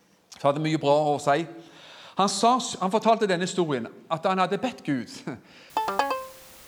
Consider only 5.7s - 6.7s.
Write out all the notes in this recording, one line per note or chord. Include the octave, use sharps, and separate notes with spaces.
A4
G3
C#4
C5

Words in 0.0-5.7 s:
som hadde mye bra å si. Han, sa, han fortalte denne historien, at han hadde bedt Gud